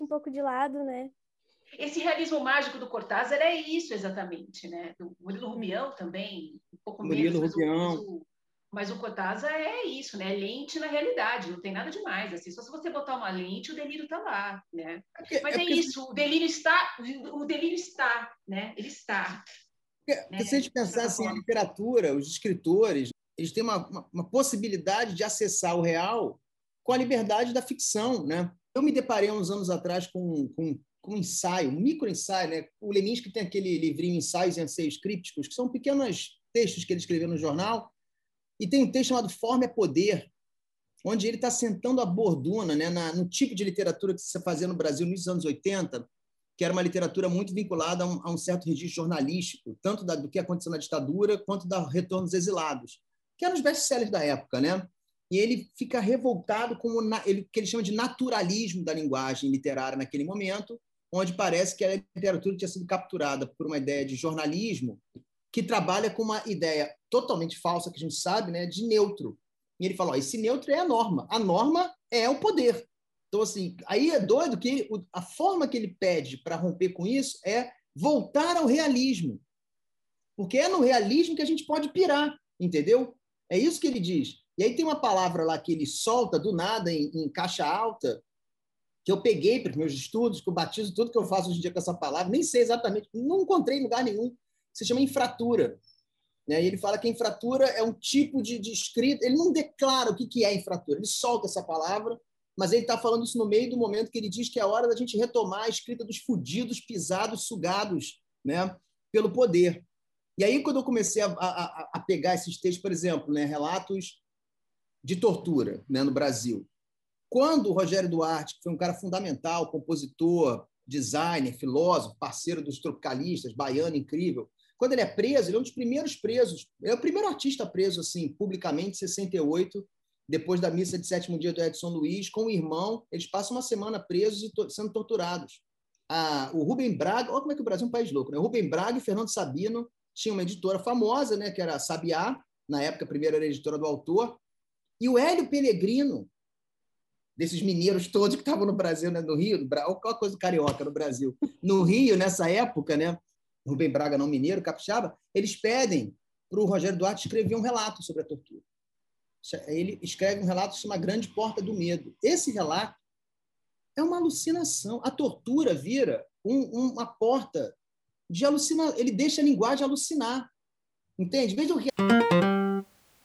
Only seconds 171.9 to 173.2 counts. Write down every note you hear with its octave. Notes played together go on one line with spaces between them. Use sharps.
G3
A#3
A#4
F3
G3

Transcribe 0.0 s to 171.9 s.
um pouco de lado, né? Esse realismo mágico do Cortázar é isso exatamente, né? O Murilo Rubião também, um pouco Murilo menos, Rubião. Mas o Cortázar é isso, né? É lente na realidade, não tem nada demais. Assim, só se você botar uma lente, o delírio está lá, né? É porque, Mas é, é isso, o delírio está, o delírio está, né? Ele está. Porque, né? Se a gente pensar assim, a literatura, os escritores, eles têm uma, uma, uma, possibilidade de acessar o real com a liberdade da ficção, né? Eu me deparei uns anos atrás com, com, com um ensaio, um micro-ensaio, né? O Leminski tem aquele livrinho Ensaios e Anseios Crípticos, que são pequenos textos que ele escreveu no jornal, e tem um texto chamado Forma é Poder, onde ele está sentando a borduna né, na, no tipo de literatura que se fazia no Brasil nos anos 80, que era uma literatura muito vinculada a um, a um certo registro jornalístico, tanto da, do que aconteceu na ditadura, quanto da Retorno dos Exilados, que eram os best-sellers da época. Né? E ele fica revoltado com o ele, que ele chama de naturalismo da linguagem literária naquele momento, onde parece que a literatura tinha sido capturada por uma ideia de jornalismo que trabalha com uma ideia totalmente falsa, que a gente sabe, né, de neutro. E ele fala: ó, esse neutro é a norma. A norma é o poder. Então, assim, aí é doido que ele, a forma que ele pede para romper com isso é voltar ao realismo. Porque é no realismo que a gente pode pirar, entendeu? É isso que ele diz. E aí tem uma palavra lá que ele solta do nada em, em caixa alta, que eu peguei para os meus estudos, que eu batizo tudo que eu faço hoje em dia com essa palavra, nem sei exatamente, não encontrei em lugar nenhum se chama infratura. Né? E ele fala que a infratura é um tipo de, de escrita, ele não declara o que, que é infratura, ele solta essa palavra, mas ele está falando isso no meio do momento que ele diz que é hora da gente retomar a escrita dos fudidos, pisados, sugados né, pelo poder. E aí, quando eu comecei a, a, a pegar esses textos, por exemplo, né, relatos de tortura né, no Brasil, quando o Rogério Duarte, que foi um cara fundamental, compositor, designer, filósofo, parceiro dos tropicalistas, baiano incrível, quando ele é preso, ele é um dos primeiros presos, é o primeiro artista preso, assim, publicamente, em 68, depois da missa de sétimo dia do Edson Luiz, com o irmão, eles passam uma semana presos e to sendo torturados. Ah, o Rubem Braga, olha como é que o Brasil é um país louco, né? O Rubem Braga e Fernando Sabino tinham uma editora famosa, né, que era a Sabiá, na época a primeira era a editora do autor, e o Hélio Pellegrino, desses mineiros todos que estavam no Brasil, né, no Rio, no, qual coisa do carioca no Brasil, no Rio, nessa época, né, Rubem Braga não mineiro, capixaba, eles pedem para o Rogério Duarte escrever um relato sobre a tortura. Ele escreve um relato sobre uma grande porta do medo. Esse relato é uma alucinação. A tortura vira um, uma porta de alucinar. Ele deixa a linguagem alucinar. Entende? Veja que